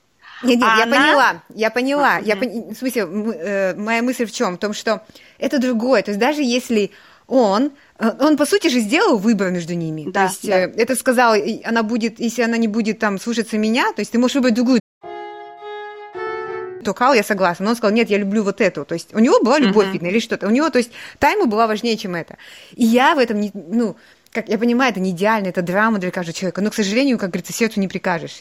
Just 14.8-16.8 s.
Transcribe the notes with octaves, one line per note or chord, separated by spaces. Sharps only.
F4 G#4
G#4
F#4 A4
F#4
G4
G4
F#4